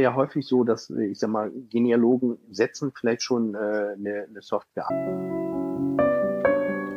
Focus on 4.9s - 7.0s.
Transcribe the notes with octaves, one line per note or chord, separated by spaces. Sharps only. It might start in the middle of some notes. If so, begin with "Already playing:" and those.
Already playing: C#3 F#3 C#4 E4 E5
F#3
E4
C#4
C#3
B3 D5
G3
D4 C#5
G3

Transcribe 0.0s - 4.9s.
ja häufig so, dass, ich sag mal, Genealogen setzen vielleicht schon äh, eine, eine Software